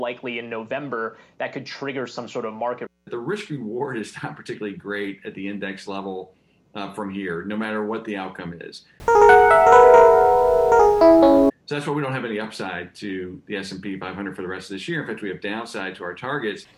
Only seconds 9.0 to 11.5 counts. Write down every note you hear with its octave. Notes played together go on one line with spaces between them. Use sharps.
A#4
G#4
A#4
F#5
E5
A#4
B4
A#4
A#4
G#4
E4
C#4